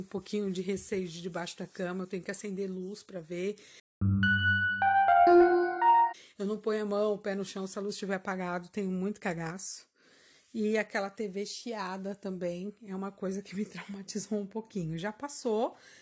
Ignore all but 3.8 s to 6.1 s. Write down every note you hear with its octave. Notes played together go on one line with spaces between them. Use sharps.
G2
F#6
G5
F5
F4
F#5
A#5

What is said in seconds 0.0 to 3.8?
um pouquinho de receio de debaixo da cama, eu tenho que acender luz para ver.